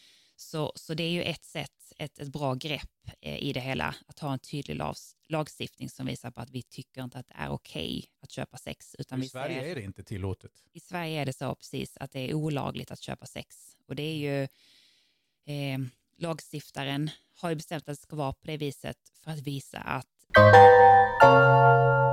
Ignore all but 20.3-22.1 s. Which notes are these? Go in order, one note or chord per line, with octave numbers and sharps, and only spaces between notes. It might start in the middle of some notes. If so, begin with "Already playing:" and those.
G#2 C5 D#5 C#6 G6 B6
B4 G5 A#5 A6
C3 A#4 C#5 F5 A5 F6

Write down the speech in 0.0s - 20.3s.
Så, så det är ju ett sätt, ett, ett bra grepp eh, i det hela, att ha en tydlig lags, lagstiftning som visar på att vi tycker inte att det är okej att köpa sex. Utan I vi Sverige ser- är det inte tillåtet. i Sverige är det så precis att det är olagligt att köpa sex. Och det är ju, eh, lagstiftaren har ju bestämt att det ska vara på det viset för att visa att